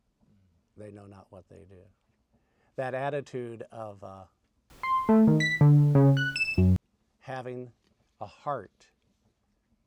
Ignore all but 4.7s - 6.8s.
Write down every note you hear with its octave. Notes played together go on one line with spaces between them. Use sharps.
C6
A3
D#3
B6
D3
C#3
F#6
E7
F#2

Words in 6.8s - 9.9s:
having a heart